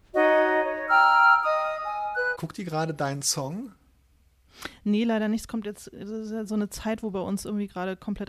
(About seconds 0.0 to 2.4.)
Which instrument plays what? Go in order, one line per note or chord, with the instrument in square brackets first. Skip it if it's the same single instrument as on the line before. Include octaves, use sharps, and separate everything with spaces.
[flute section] D#4 F#4 C#5 D#5
C#5
G5 A#5 E6 F6
D#5 D#6
G#5
B4 F#6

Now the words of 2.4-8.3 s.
Guckt ihr gerade deinen Song? Nee, leider nicht. Es kommt jetzt es ist ja so eine Zeit, wo bei uns irgendwie gerade komplett